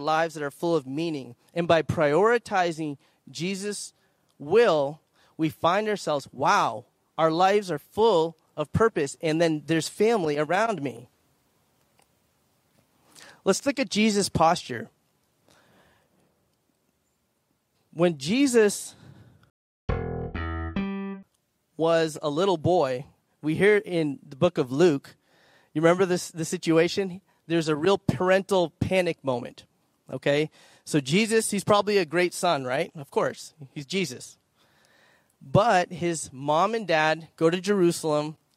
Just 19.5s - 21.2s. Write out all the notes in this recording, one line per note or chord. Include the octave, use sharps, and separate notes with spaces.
E1
E2
G3